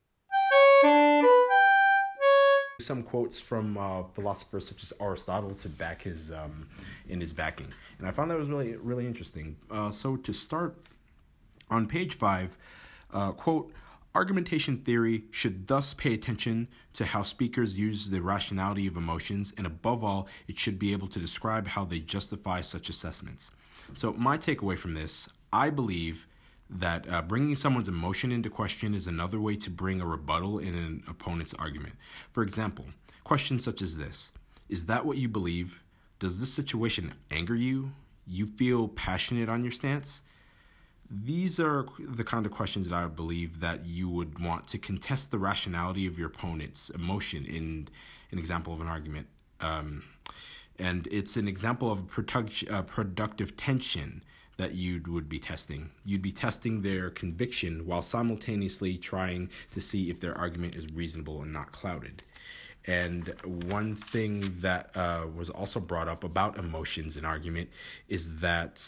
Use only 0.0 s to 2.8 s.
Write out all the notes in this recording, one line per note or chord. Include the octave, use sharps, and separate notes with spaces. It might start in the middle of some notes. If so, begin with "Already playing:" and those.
G5
C#5
D4
B4
G5
C#5